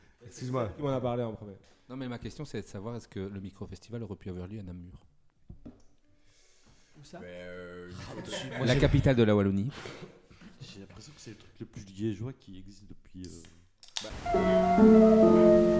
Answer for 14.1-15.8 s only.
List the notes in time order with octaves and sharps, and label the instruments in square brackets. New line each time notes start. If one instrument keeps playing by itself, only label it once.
[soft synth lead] F5
[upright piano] F#3 [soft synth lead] E5
[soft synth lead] F5
[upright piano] A3
[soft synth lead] E5
D#5
E5
[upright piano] F3 [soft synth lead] D#5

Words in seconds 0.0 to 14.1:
Excuse-moi. Qui m'en a parlé en premier Non, mais ma question, c'est de savoir est-ce que le micro-festival aurait pu avoir lieu à Namur? Où ça? Mais, euh, La capitale de la Wallonie. J'ai l'impression que c'est le plus liégeois qui existe depuis. euh,